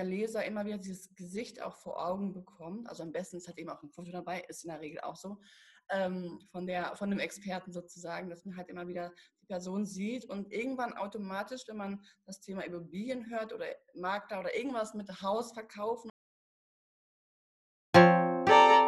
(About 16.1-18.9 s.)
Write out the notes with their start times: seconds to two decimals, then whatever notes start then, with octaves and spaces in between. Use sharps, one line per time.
17.94 F3 C4 C#5
18.47 G4 A4 D5 A#5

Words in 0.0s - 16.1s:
Leser immer wieder dieses Gesicht auch vor Augen bekommt. Also am besten ist halt eben auch ein Foto dabei, ist in der Regel auch so, ähm, von, der, von dem Experten sozusagen, dass man halt immer wieder die Person sieht und irgendwann automatisch, wenn man das Thema Immobilien hört oder Makler oder irgendwas mit Haus verkaufen